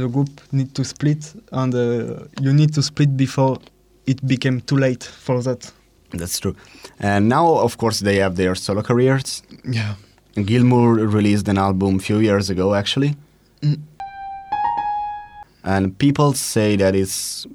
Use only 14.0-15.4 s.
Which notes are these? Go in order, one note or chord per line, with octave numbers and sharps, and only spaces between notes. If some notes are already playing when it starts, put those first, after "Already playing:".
Already playing: G5
G#5
A#5
G#5